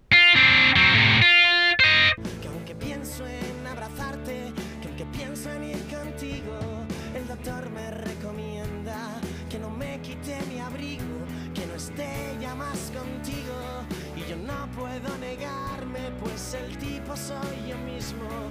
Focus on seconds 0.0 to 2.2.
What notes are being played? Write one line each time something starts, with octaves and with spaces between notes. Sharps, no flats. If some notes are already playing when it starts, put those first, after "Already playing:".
F4
C4 D4
F#3 C4
A2 C3
F4
C5 D#5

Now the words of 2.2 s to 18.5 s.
que aunque pienso en abrazarte, que aunque pienso en ir contigo, el doctor me recomienda que no me quite mi abrigo, ya más contigo y yo no puedo negarme, pues el tipo soy yo mismo.